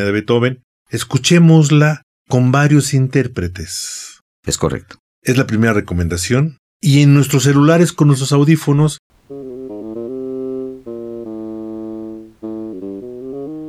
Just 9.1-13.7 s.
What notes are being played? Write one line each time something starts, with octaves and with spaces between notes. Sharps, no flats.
C#3
C3
B2
C3
G#2
A2
A#2
C3
A#2
A2
A2
F#2
G2
B2
C3
C#3
D#3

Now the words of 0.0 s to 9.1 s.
de Beethoven. Escuchémosla con varios intérpretes. es correcto. Es la primera recomendación. Y en nuestros celulares con nuestros audífonos,